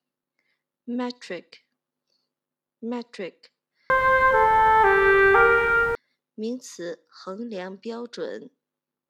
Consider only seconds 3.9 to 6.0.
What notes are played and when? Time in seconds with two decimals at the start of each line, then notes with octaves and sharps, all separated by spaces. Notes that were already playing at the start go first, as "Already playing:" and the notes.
Already playing: C5
4.33 A4
4.84 G4
5.35 A#4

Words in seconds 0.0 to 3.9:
metric metric